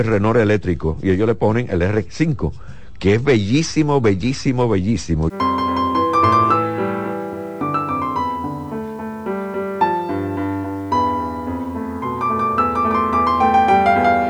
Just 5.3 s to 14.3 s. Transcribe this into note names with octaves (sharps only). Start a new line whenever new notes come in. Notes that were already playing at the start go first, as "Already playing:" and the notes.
Already playing: G3
F2 C6
C6
F2
C6
E3 C6
D6
A2 C6
D6
E3 E6
G3
E3
E3
D3 D6
E6
F2 D6
C6
E2 B5
D3
A3
A3
G3
G3
F3 A5
G2
G2
G2
E2 B5
E2
F2
A3
B2 C6
D6
A3
D6
E2 E6
D6
A3
D6
C6
E2 D6
C6
A3 G5
G5
G3 G5
F5
E2
F5